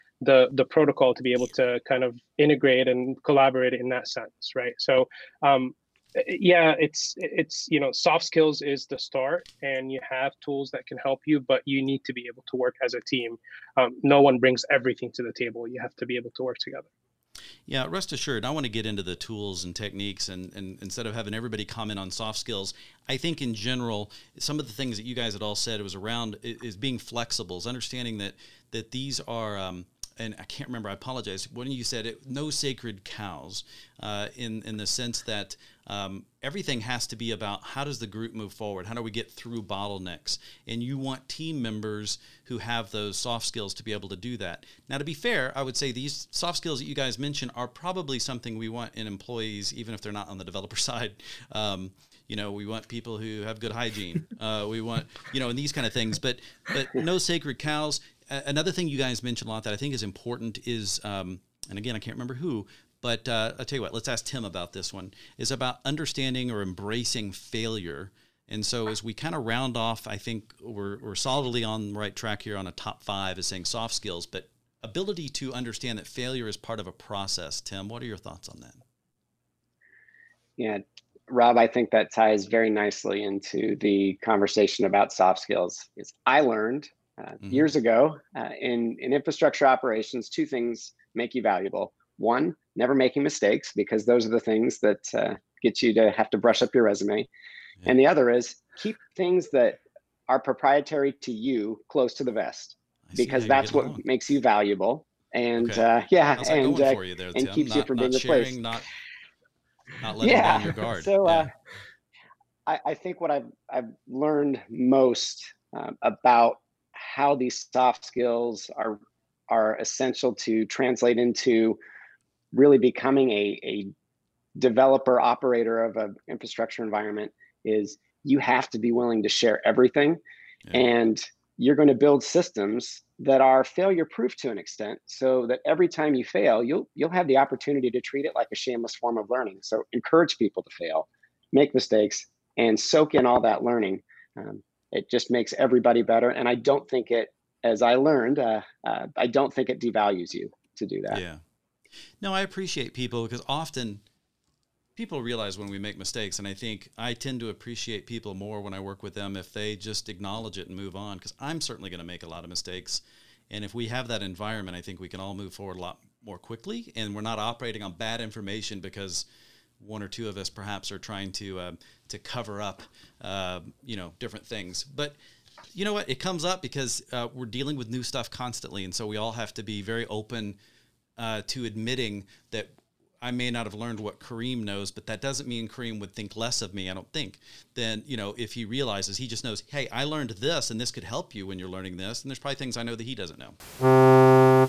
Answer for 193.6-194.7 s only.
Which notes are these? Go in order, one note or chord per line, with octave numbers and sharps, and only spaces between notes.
C3